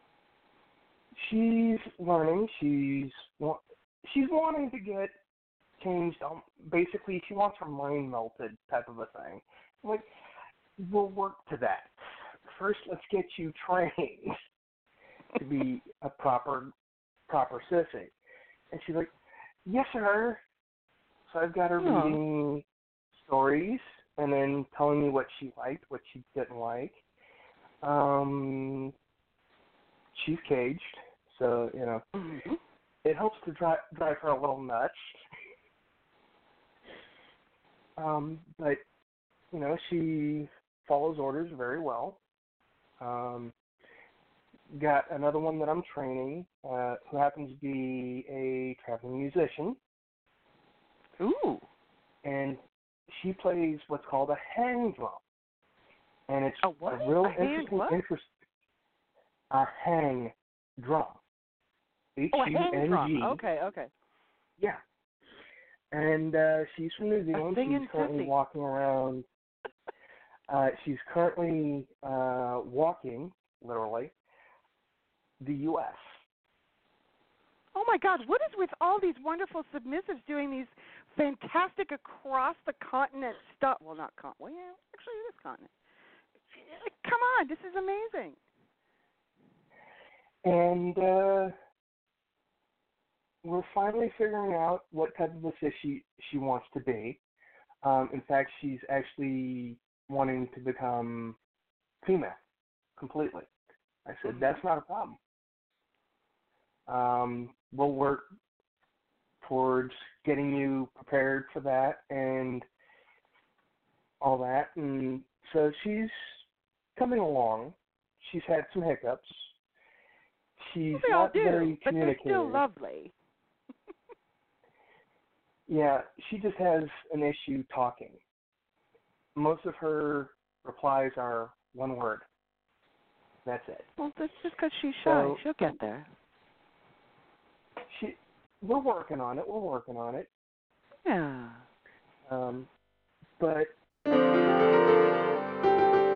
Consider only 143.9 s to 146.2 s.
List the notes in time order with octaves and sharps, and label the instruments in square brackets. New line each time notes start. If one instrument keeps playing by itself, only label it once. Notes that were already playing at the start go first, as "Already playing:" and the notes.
[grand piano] D4
[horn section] G2 D3 F3 [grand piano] C4
[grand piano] F4
G4
A4
A#4
A4
[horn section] G2 D3 G3 C4
[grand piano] G4
G4
G4